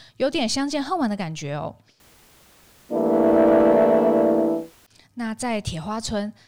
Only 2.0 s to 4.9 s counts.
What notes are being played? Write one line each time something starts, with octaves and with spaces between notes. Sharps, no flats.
E3 G3 A3 A#3 D4 E4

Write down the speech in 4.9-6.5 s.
那在铁花村，